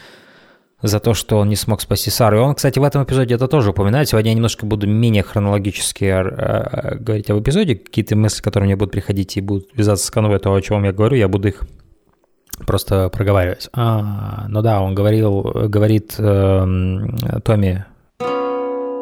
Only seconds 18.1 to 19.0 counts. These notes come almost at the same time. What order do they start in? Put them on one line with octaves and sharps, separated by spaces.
B3 F4 C#4